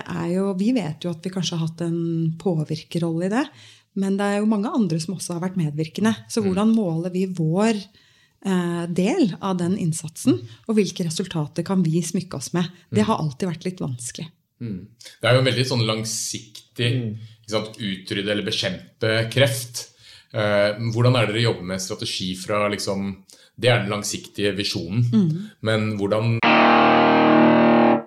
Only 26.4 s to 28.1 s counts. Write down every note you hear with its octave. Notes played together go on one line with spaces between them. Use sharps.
A#2 D#3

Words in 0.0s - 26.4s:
er jo, Vi vet jo at vi kanskje har hatt en påvirkerrolle i det, men det er jo mange andre som også har vært medvirkende. Så hvordan måler vi vår eh, del av den innsatsen, og hvilke resultater kan vi smykke oss med? Det har alltid vært litt vanskelig. Mm. Det er jo en veldig sånn langsiktig ikke sant, utrydde eller bekjempe kreft. Eh, hvordan er det dere jobber med strategi fra liksom Det er den langsiktige visjonen. Men hvordan